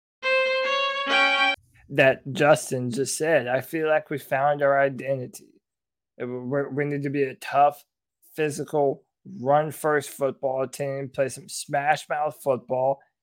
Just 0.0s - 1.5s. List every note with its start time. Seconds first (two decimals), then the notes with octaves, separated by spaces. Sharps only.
0.23 C5
0.64 C#5
1.07 C#4 G5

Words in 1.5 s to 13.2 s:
that Justin just said. I feel like we found our identity. We're, we need to be a tough, physical, run first football team. Play some smash mouth football,